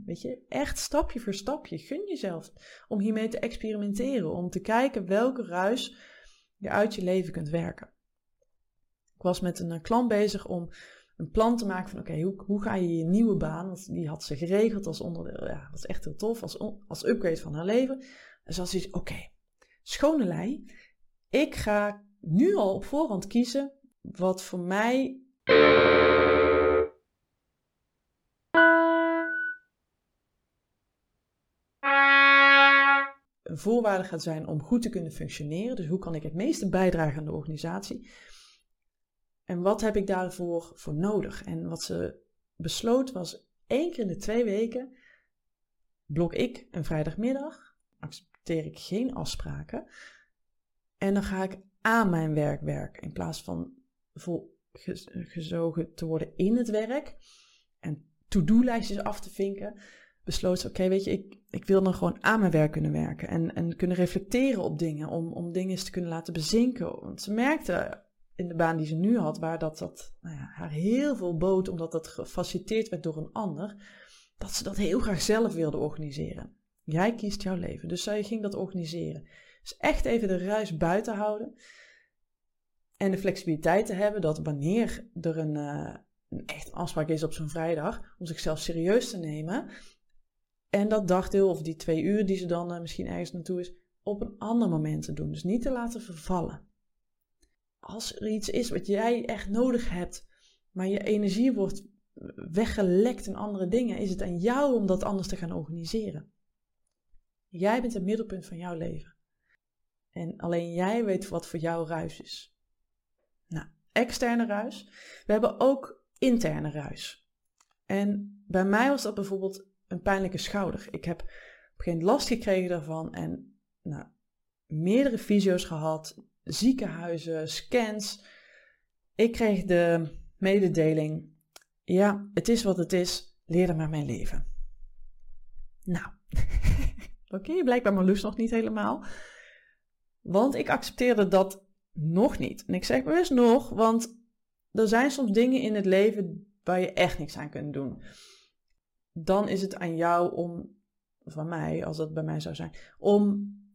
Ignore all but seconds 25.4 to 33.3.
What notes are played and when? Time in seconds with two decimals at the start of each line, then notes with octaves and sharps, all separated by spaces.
25.49 F#4 A4 C5
28.54 E4 F#6
31.85 C#4